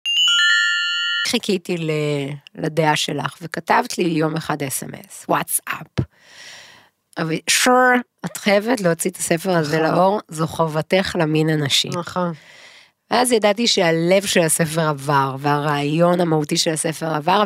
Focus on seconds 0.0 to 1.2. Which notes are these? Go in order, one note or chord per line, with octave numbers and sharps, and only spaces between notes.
F7
F#7
F6
A6
A#6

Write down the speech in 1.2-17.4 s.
חיכיתי. לדעה שלך, וכתבת לי יום אחד אס.אם.אס, וואטסאפ. אבל שור, את חייבת להוציא את הספר הזה נכון. לאור, זו חובתך למין הנשי. נכון. ואז ידעתי שהלב של הספר עבר, והרעיון המהותי של הספר עבר,